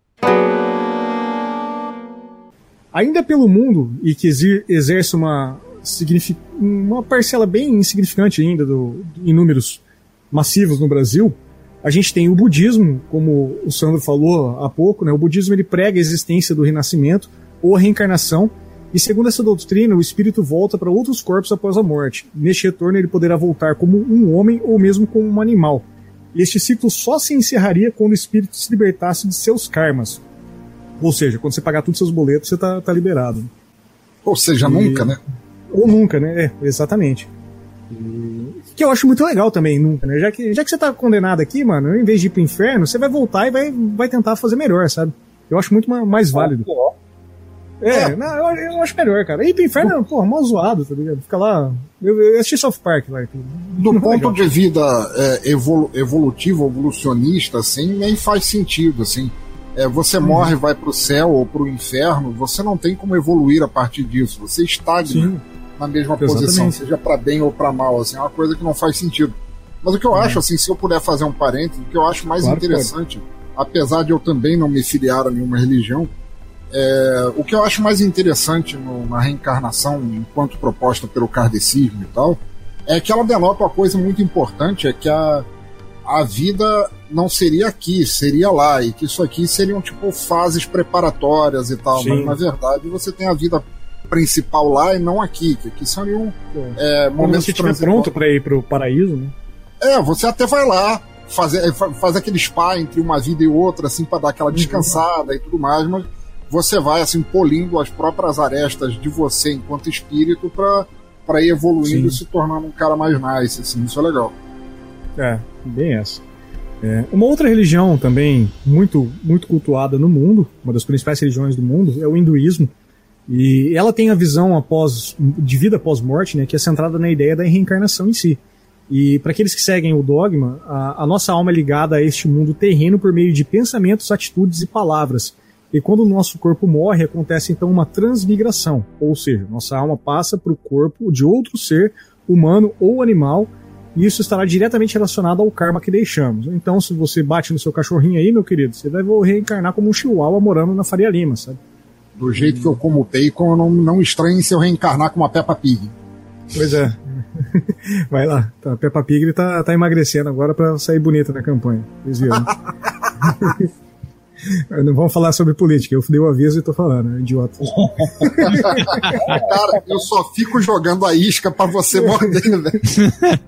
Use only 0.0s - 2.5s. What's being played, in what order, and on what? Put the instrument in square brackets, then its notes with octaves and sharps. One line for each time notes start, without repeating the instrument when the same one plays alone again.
[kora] F#3 B3 [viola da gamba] A#3 [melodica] D4 [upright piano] G#4 B4 D5